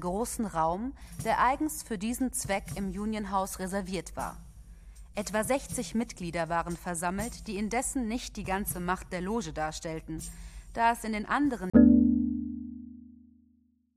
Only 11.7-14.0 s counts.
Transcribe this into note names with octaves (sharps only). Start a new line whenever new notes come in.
D#2 A3 B3 D4